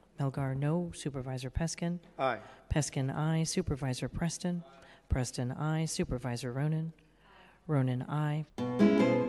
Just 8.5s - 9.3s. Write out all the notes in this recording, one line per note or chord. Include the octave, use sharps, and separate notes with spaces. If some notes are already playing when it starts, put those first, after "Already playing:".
B2
G#3 C#4 E4
B2 C5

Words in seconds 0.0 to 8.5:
Melgar, no. Supervisor Peskin? Aye. Peskin, aye. Supervisor Preston? Preston, aye. Supervisor Ronen? Ronen, aye.